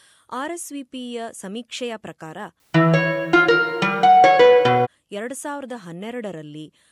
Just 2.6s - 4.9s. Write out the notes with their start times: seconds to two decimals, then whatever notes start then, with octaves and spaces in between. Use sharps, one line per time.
2.74 E3
2.94 C#5
3.33 F4
3.48 A#4
3.82 G3
4.03 F#5
4.24 C#5
4.39 B4
4.65 B2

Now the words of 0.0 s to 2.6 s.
ಆರ್ಎಸ್ವಿಪಿಯ ಸಮೀಕ್ಷೆಯ ಪ್ರಕಾರ,